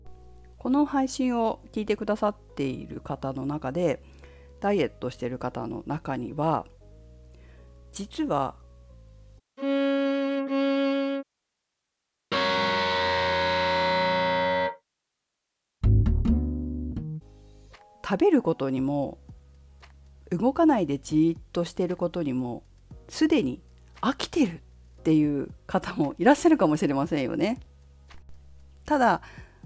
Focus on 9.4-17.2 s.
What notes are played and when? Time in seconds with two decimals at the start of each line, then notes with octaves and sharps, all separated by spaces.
9.60 C#4
10.49 C#4
12.32 A#4 C#5
15.83 G#1 D2
16.06 D1
16.25 D2 B3
16.96 D#3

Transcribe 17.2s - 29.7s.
食べることにも動かないでじーっとしていることにもすでに飽きてるっていう方もいらっしゃるかもしれませんよね。ただ